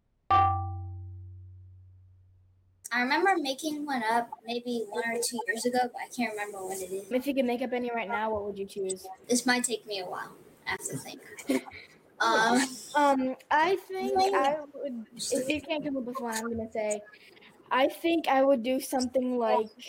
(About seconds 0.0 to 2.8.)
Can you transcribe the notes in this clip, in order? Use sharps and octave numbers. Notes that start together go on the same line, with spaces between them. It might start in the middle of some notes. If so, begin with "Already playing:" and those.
F#2 G5 D6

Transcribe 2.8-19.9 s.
I remember making one up maybe one or two years ago, but I can't remember what it is. If you could make up any right now, what would you choose? This might take me a while. I have to think. um, Um, I think I would. If you can't come up with one, I'm gonna say, I think I would do something like